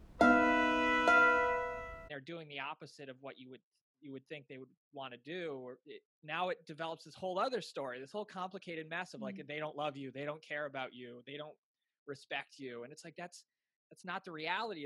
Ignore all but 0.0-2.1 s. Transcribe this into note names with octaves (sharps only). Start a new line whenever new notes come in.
B3 D#4 B4 E5 F5
F5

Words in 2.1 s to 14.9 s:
they're doing the opposite of what you would you would think they would want to do or it, now it develops this whole other story this whole complicated mess of like mm-hmm. they don't love you they don't care about you they don't respect you and it's like that's that's not the reality